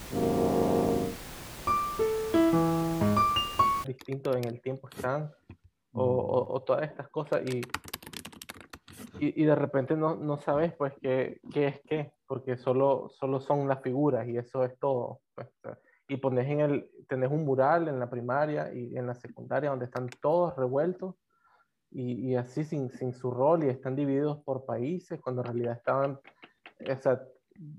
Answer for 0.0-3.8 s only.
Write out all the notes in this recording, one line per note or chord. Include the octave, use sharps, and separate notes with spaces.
G#1 F#2 C3 A#3
D6
A4
E4
E3
G#2
D6
F7
C#6